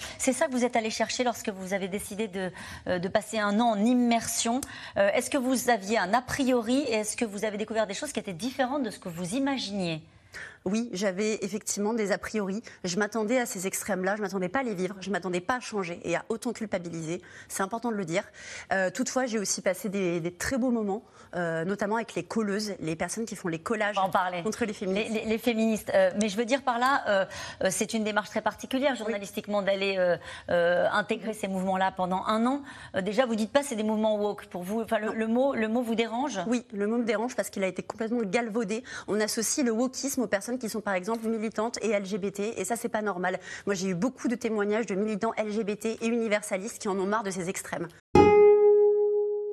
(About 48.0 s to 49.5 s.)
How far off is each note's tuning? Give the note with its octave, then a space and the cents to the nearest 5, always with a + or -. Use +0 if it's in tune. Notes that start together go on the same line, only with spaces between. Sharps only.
G#4 +0